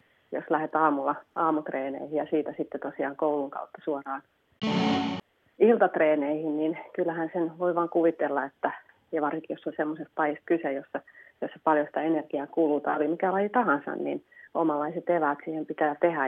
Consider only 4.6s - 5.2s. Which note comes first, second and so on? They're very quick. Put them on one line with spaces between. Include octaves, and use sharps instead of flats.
A3 D4 F#3 C#4 F#4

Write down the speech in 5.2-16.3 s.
iltatreeneihin, niin kyllähän sen voi vaan kuvitella, että ja varsinkin jos on semmoisesta lajista kyse, jossa, jossa paljon sitä energiaa kuluu tai mikä laji tahansa, niin omanlaiset eväät siihen pitää tehdä.